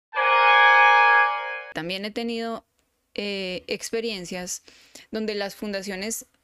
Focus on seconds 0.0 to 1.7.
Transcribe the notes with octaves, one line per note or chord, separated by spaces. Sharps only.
A#4 C5 D5 F#5 G#5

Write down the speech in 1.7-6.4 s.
también he tenido eh, experiencias donde las fundaciones